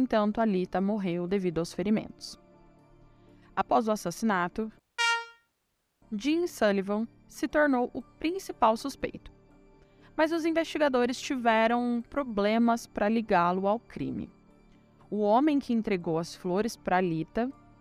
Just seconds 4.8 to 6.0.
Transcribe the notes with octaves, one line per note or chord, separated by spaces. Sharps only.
A#4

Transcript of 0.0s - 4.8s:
entanto, a Lita morreu devido aos ferimentos. Após o assassinato,